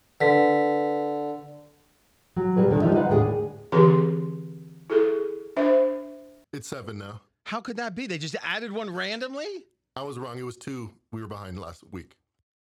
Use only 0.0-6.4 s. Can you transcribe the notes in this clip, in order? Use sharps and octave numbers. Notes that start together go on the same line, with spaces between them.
D3 B4 B6
F#3
C3 G3 G#4 B4
D2 A#2 D3 D#3
F3 G3 G#3 D#4 F4 E5
G#3 D#4 B4 F5 F#5
D#2 A2 D3 F#4 G#4
D3 E3 C4 G4 G#4 C6
E4 G#4 A4
D4 C5 E5